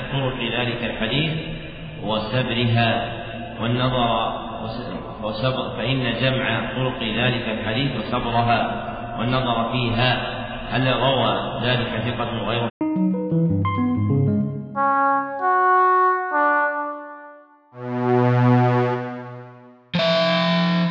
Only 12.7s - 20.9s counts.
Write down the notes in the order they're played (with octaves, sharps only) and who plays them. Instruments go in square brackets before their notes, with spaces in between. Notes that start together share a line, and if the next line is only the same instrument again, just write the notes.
[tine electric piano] D#4
F#3
B4
E3
G2
C6
B3
G#2
C#3
G#3
[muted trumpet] C#4
F#4
D4
[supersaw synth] B2
[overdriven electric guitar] F3 E5